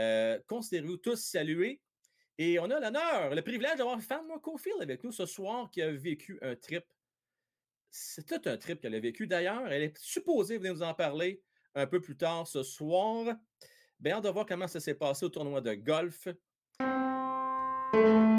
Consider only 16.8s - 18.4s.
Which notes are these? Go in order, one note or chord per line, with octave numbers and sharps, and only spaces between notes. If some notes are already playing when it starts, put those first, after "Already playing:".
Already playing: C4
A3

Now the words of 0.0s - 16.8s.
Considérez-vous tous salués? Et on a l'honneur, le privilège d'avoir Fan Cofield avec nous ce soir qui a vécu un trip. C'est tout un trip qu'elle a vécu. D'ailleurs, elle est supposée venir nous en parler un peu plus tard ce soir. Bien, hâte de voir comment ça s'est passé au tournoi de golf.